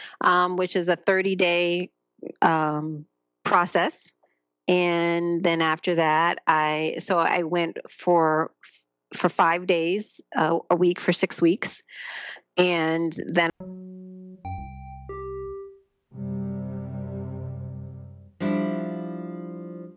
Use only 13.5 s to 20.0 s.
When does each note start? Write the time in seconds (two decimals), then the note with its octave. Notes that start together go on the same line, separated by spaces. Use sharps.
13.60 F#3
14.45 F#2 G5
14.58 C2
15.09 G4
16.11 F#2 C3 G3
18.40 F3 G3 D4 E4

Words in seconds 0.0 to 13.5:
um, which is a 30 day um, process. And then after that, I so I went for for five days uh, a week for six weeks, and then